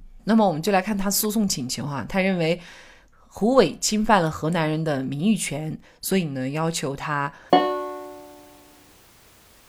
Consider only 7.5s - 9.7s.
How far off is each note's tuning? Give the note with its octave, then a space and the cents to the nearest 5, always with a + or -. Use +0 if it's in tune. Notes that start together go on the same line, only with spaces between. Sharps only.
D4 +0 F#4 -20